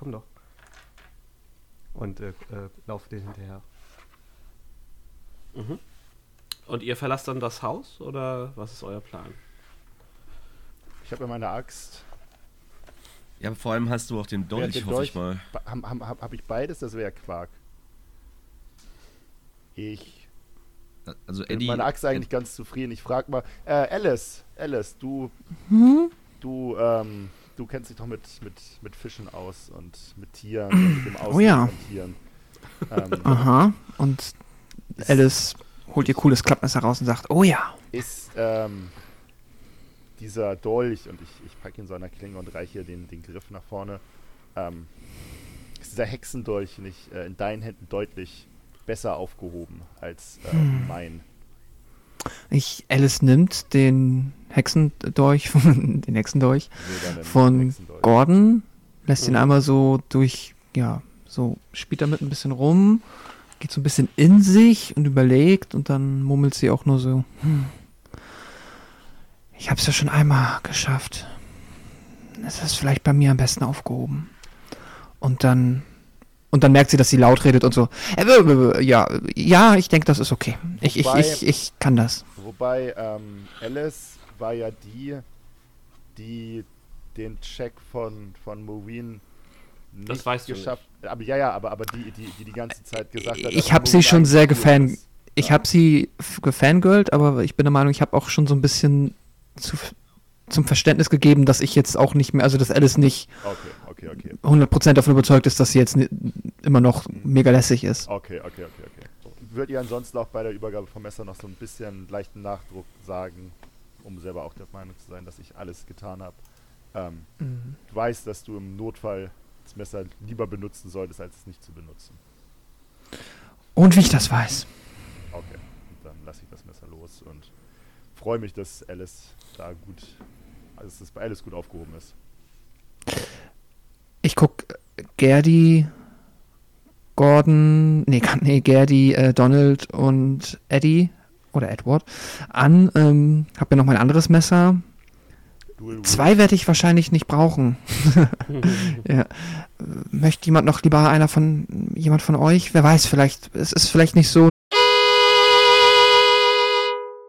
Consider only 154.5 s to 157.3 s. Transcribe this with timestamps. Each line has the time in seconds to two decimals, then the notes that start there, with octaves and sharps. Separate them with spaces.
154.72 G#4 B4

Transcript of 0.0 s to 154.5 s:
komm doch. Und äh, äh, laufe den hinterher. Mhm. Und ihr verlasst dann das Haus oder was ist euer Plan? Ich habe ja meine Axt. Ja, vor allem hast du auch den Dolch, den hoffe ich Dolch. mal. Habe hab, hab, hab ich beides? Das wäre Quark. Ich Also bin mit Eddie. meiner Axt eigentlich ganz zufrieden. Ich frage mal, äh, Alice, Alice, du, Hm? du, ähm, du kennst dich doch mit, mit, mit Fischen aus und mit Tieren und mit dem Aussehen Oh ja. von Tieren. Ähm, Aha. Und Alice holt ihr cooles Klappmesser raus und sagt, oh ja. ist ähm, dieser Dolch, und ich, ich packe ihn so an der Klinge und reiche den, den Griff nach vorne, ähm, ist dieser Hexendolch nicht äh, in deinen Händen deutlich besser aufgehoben als äh, Hm. mein. Ich, Alice nimmt den Hexendolch, den Hexendolch von Hexendolch. Gordon, lässt ihn Mhm. einmal so durch, ja, so spielt damit ein bisschen rum, geht so ein bisschen in sich und überlegt und dann murmelt sie auch nur so, hm, ich hab's ja schon einmal geschafft. Es ist vielleicht bei mir am besten aufgehoben. Und dann, und dann merkt sie, dass sie laut redet und so, äh, ja, ja, ich denke, das ist okay. Ich, ich, Wobei- ich, ich kann das. Wobei ähm, Alice war ja die, die den Check von, von Maureen nicht Das weißt du geschafft Aber ja, ja, aber, aber die, die, die die ganze Zeit gesagt hat, Ich dass hab sie schon sehr gefan- ist. Ich Ja. habe sie gefangirlt, aber ich bin der Meinung, ich habe auch schon so ein bisschen zu, zum Verständnis gegeben, dass ich jetzt auch nicht mehr, also dass Alice nicht Okay, okay, okay. 100% davon überzeugt ist, dass sie jetzt immer noch mega lässig ist. Okay, okay, okay, okay. Würdet ihr ansonsten auch bei der Übergabe vom Messer noch so ein bisschen leichten Nachdruck sagen, um selber auch der Meinung zu sein, dass ich alles getan habe? Ähm, du weißt, dass du im Notfall das Messer lieber benutzen solltest, als es nicht zu benutzen. Und wie ich das weiß. Okay, dann lasse ich das Messer los und freue mich, dass Alice da gut, also dass es bei Alice gut aufgehoben ist. Ich guck äh, Gerdi, Gordon, nee, nee Gerdi, äh, Donald und Eddie oder Edward an. Ähm, hab ja noch mein anderes Messer. Zwei werde ich wahrscheinlich nicht brauchen. ja. Möchte jemand noch lieber einer von jemand von euch? Wer weiß, vielleicht es ist vielleicht nicht so